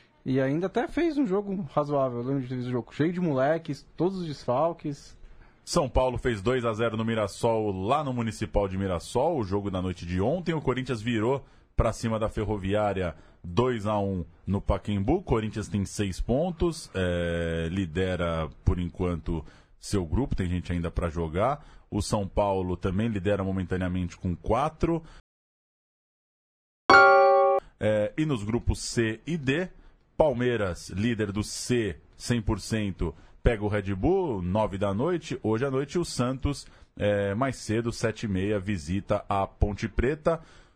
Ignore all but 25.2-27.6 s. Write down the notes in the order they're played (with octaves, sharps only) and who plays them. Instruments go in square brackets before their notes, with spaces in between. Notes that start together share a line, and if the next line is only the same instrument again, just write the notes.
[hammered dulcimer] G4 C#5 [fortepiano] C#6 F6